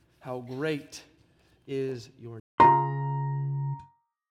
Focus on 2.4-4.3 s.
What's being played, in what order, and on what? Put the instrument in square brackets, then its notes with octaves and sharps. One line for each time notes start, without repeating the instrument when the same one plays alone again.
[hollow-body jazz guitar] C#3 F4 C6 [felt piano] A#5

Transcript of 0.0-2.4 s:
how great is your